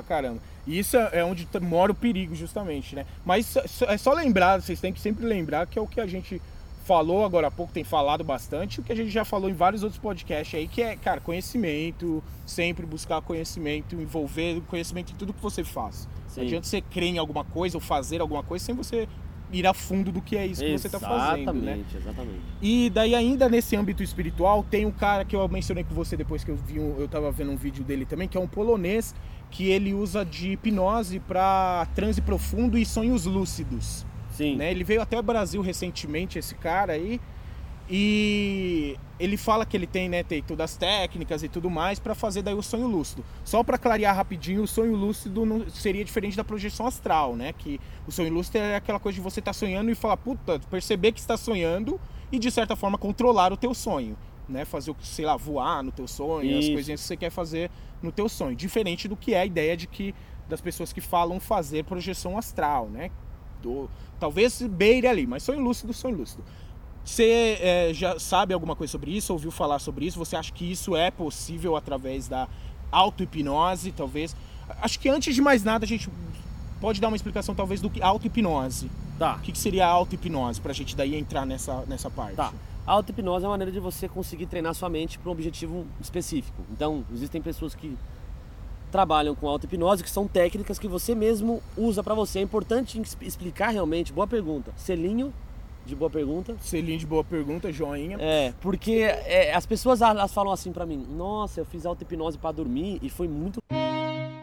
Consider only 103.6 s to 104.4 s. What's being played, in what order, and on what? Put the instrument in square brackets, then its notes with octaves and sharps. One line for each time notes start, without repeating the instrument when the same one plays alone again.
[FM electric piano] C3 [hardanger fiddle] D#4